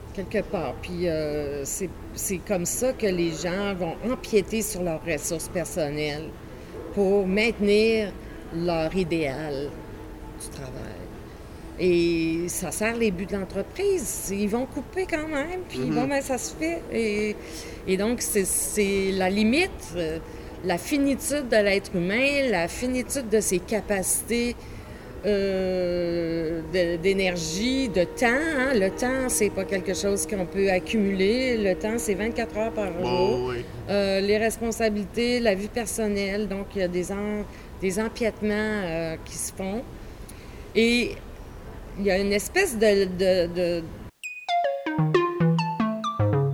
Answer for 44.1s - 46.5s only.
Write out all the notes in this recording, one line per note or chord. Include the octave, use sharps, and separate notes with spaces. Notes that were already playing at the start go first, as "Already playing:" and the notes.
D#7
F5
C#5
D#4
D#3
F4
E3
A5
A3
D6
G#2
C#3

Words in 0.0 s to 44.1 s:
Quelque part. Puis euh, c'est comme ça que les gens vont empiéter sur leurs ressources personnelles pour maintenir leur idéal du travail. Et ça sert les buts de l'entreprise. Ils vont couper quand même, puis mhm. bon, ben, ça se fait. Et, et donc, c'est la limite, euh, la finitude de l'être humain, la finitude de ses capacités euh, d'énergie, de, temps. Hein. Le temps, c'est pas quelque chose qu'on peut accumuler. Le temps, c'est 24 heures par jour. Euh, les responsabilités, la vie personnelle. Donc, il y a des, des empiètements euh, qui se font. Et il y a une espèce de,